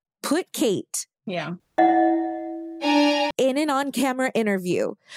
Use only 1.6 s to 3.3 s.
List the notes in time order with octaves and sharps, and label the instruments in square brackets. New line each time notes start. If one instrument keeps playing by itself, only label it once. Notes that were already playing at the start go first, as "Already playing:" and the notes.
[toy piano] E4 D#5 F#5
[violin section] D4 G#5 A#5